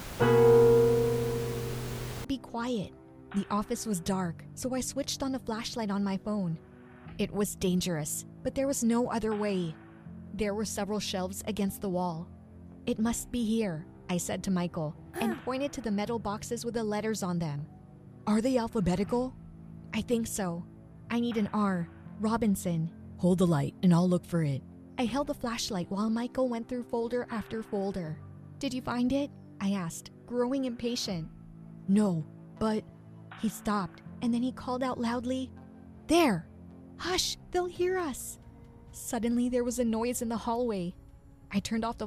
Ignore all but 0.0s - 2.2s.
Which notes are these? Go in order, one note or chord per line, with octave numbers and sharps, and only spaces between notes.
B2 A#3 B3 F#4 G#4 B4